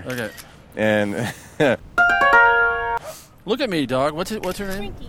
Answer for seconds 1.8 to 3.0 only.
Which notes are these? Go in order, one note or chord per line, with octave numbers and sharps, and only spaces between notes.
F5
G5
C#5
A#4